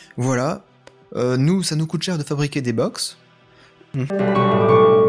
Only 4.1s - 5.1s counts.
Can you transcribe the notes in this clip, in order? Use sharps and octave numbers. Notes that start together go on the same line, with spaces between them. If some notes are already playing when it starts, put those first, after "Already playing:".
Already playing: G3
B1
B5
B1 C#6
A2
D6
B1 C#6